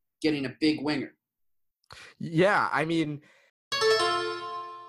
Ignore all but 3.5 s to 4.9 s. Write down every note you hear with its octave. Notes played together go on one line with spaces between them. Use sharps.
C#5
A4
E5
F4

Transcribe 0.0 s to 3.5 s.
getting a big winger. Yeah, I mean,